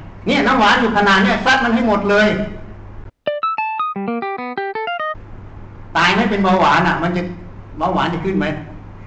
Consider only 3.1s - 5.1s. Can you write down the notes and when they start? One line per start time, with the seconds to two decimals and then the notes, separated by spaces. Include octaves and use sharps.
3.27 D5
3.43 E6
3.58 A5
3.79 D#6
3.96 G3
4.08 A#3
4.22 G4
4.38 B3
4.58 G4
4.75 A4
4.87 F5
5.00 D#5